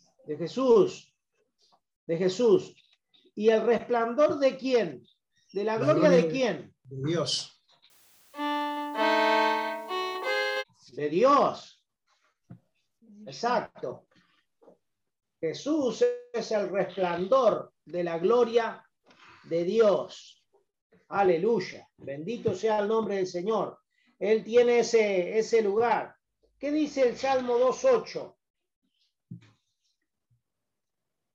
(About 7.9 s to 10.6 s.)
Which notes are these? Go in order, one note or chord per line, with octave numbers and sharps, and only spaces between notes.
D4
A3 D#4
F#4
G#4 C5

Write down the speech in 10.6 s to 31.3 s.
De Dios. Exacto. Jesús es el resplandor de la gloria de Dios. Aleluya. Bendito sea el nombre del Señor. Él tiene ese, ese lugar. ¿Qué dice el Salmo 2.8?